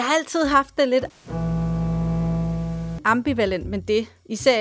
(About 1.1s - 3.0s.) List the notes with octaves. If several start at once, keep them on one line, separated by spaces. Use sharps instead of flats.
A#1 E3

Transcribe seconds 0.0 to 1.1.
har altid haft det lidt